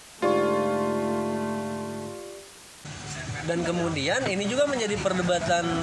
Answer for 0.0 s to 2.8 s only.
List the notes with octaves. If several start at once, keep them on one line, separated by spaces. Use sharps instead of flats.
G#2 D3 A3 F4 G4 D5 C#6